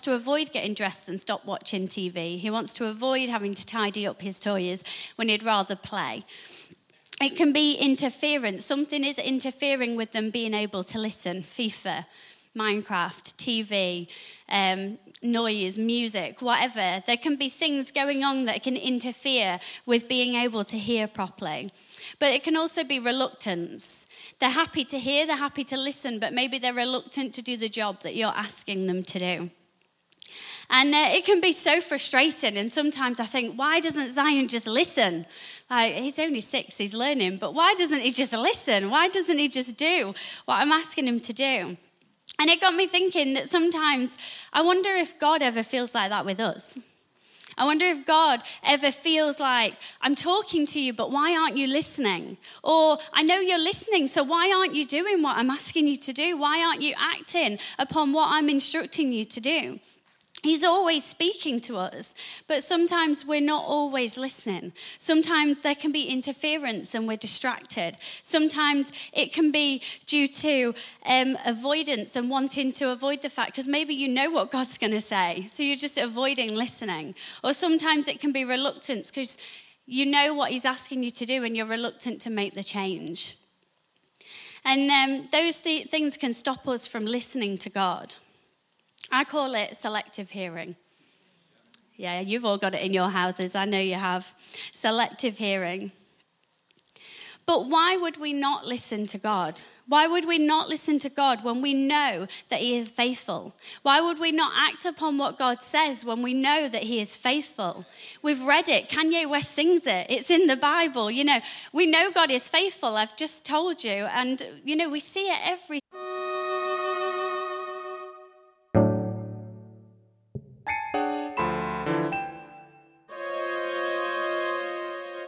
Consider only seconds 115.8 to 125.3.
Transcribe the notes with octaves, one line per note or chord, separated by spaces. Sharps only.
F#4 D#5
A2 F#3 D4
G#5 A5 A6 C7 C#7 D#7
D4 G#4 C#5 F#5 G5
D2 F3 A4 B5 C6 E7
D3 E3 F3 E4
G5 E7
F4 C5 C#5 D#5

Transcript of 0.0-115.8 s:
to avoid getting dressed and stop watching TV. He wants to avoid having to tidy up his toys when he'd rather play. It can be interference. Something is interfering with them being able to listen. FIFA, Minecraft, TV, um, noise, music, whatever. There can be things going on that can interfere with being able to hear properly. But it can also be reluctance. They're happy to hear, they're happy to listen, but maybe they're reluctant to do the job that you're asking them to do. And uh, it can be so frustrating. And sometimes I think, why doesn't Zion just listen? Like, he's only six, he's learning, but why doesn't he just listen? Why doesn't he just do what I'm asking him to do? And it got me thinking that sometimes I wonder if God ever feels like that with us. I wonder if God ever feels like, I'm talking to you, but why aren't you listening? Or, I know you're listening, so why aren't you doing what I'm asking you to do? Why aren't you acting upon what I'm instructing you to do? He's always speaking to us, but sometimes we're not always listening. Sometimes there can be interference and we're distracted. Sometimes it can be due to um, avoidance and wanting to avoid the fact, because maybe you know what God's going to say, so you're just avoiding listening. Or sometimes it can be reluctance because you know what He's asking you to do and you're reluctant to make the change. And um, those th- things can stop us from listening to God. I call it selective hearing. Yeah, you've all got it in your houses. I know you have. Selective hearing. But why would we not listen to God? Why would we not listen to God when we know that He is faithful? Why would we not act upon what God says when we know that He is faithful? We've read it. Kanye West sings it. It's in the Bible. You know, we know God is faithful. I've just told you. And, you know, we see it every